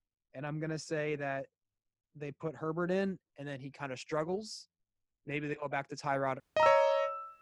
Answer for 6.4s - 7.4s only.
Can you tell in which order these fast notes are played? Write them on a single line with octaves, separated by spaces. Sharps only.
D#5 A#5 E6 C#5